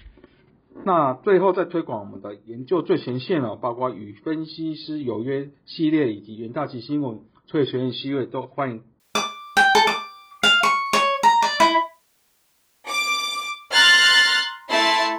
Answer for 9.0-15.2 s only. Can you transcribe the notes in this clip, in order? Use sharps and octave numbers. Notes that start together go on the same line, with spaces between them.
D6
G5
A4
D6
F5
C#6
C#5
A#5
D5
E4
D6
A#5 C6 F6 F#6 A6
A3 E4 E5 A5 C6 A6